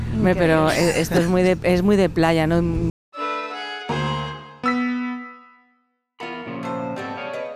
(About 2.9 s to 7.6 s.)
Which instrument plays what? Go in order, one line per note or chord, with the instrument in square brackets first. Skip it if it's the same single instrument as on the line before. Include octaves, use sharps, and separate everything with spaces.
[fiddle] A3 D4 [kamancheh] B4 E6
[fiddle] G#4 [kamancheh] F#5
[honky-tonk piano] D2 A#3 A#5 [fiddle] G#4 C5
[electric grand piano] B3 E6 B6
[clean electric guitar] E2 F#5 B5 [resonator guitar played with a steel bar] F4 A#4
[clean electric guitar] A#2 C#3 F3
[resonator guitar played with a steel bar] A2 C5
[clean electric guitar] G#2 C4 [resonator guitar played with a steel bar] G3 A3 B3
[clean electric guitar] G#4 C#5 F5
[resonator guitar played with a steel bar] B4 D#5